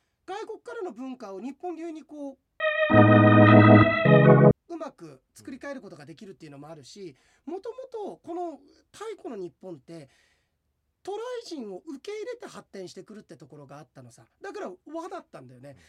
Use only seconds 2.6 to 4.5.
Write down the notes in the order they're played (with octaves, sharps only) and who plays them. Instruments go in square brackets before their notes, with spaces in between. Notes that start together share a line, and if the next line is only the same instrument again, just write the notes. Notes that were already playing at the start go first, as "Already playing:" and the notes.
Already playing: [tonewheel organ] D#5
A2 G#3 B3 D#4
E5
C#3 E3 G#3 D#5
F#4